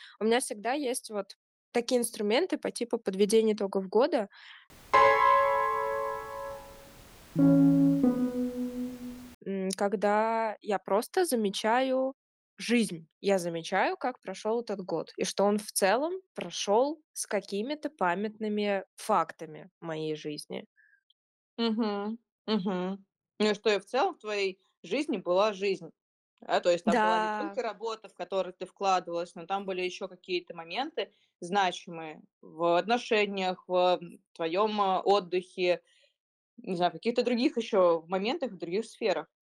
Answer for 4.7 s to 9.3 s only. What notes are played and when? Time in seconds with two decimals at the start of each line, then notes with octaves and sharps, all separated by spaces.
4.94 A4 C#5 G#5 B5 C6
7.36 E3 C#4
8.04 B3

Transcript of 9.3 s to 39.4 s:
когда я просто замечаю жизнь. Я замечаю, как прошёл этот год и что он в целом прошёл с какими-то памятными фактами моей жизни. Мгм, мгм. Ну и что, и в целом в твоей жизни была жизнь. Да, то есть там была не Да. только работа, в которую ты вкладывалась, но там были ещё какие-то моменты значимые в отношениях, в, м, твоём, а, отдыхе, не знаю, в каких-то других ещё моментах, в других сферах.